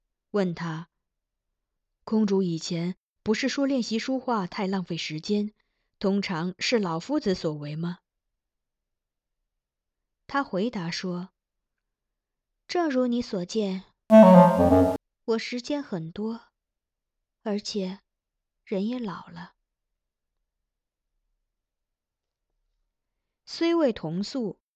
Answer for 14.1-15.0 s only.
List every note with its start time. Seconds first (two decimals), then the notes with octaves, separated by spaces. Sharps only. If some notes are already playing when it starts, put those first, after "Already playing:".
14.11 A3
14.23 F#3
14.34 F3
14.58 F2
14.70 F#2